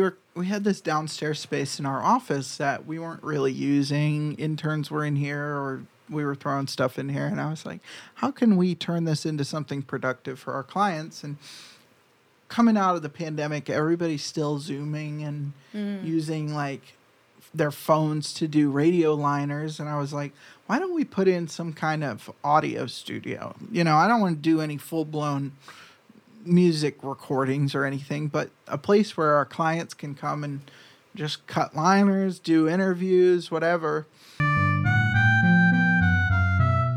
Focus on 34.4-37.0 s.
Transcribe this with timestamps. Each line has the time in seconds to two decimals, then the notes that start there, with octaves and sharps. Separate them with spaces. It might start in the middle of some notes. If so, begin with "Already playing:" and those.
Already playing: D3 D5
34.56 G2
34.85 A2 F#5
35.14 A2 G5
35.43 F3 G5
35.72 B3 G5
36.01 F#2 F#5
36.30 F#2 F5
36.59 B2 E5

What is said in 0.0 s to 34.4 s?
were we had this downstairs space in our office that we weren't really using. Interns were in here, or we were throwing stuff in here, and I was like, how can we turn this into something productive for our clients and coming out of the pandemic, everybody's still zooming and mm. using like their phones to do radio liners and I was like, why don't we put in some kind of audio studio? You know, I don't want to do any full-blown music recordings or anything, but a place where our clients can come and just cut liners, do interviews, whatever.